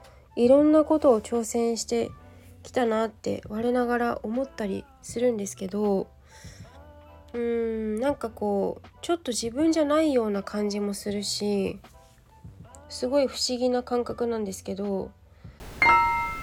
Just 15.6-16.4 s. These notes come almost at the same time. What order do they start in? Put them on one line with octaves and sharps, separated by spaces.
C7 A#5 E6